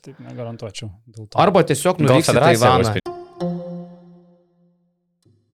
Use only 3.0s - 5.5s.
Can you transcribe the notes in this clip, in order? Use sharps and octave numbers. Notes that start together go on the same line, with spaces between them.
F4
F3